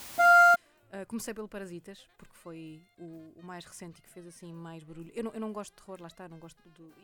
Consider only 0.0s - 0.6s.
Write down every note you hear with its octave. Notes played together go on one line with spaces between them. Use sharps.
F5